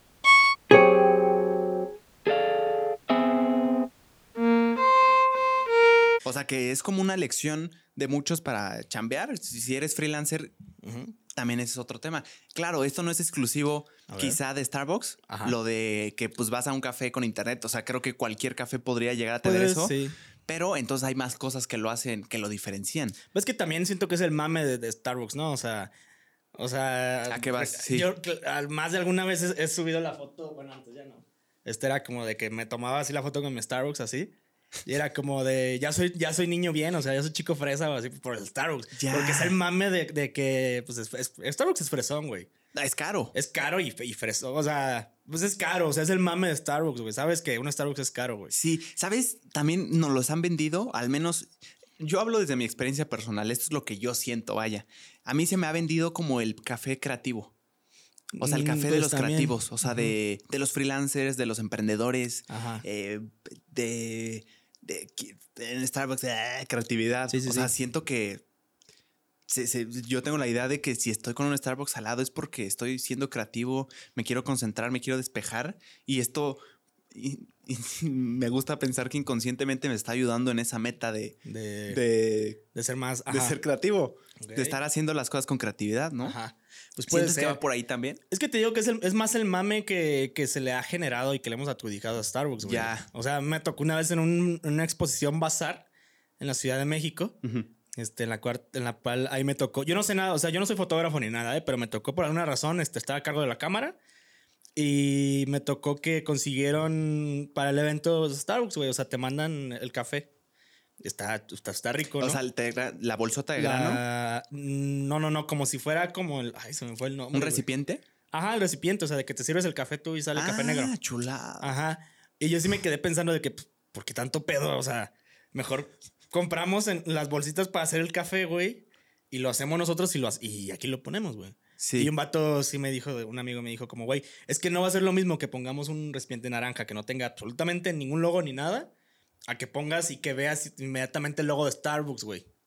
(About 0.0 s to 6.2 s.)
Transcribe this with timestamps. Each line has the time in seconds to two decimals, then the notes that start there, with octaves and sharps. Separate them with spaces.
0.25 C#6
0.71 F#3 C4 G4 G#4 C#5
2.27 G#4 A4 D5 F5
3.10 B3 C4 G#4 E5
4.38 A#3
4.79 C5
5.33 C5
5.69 A#4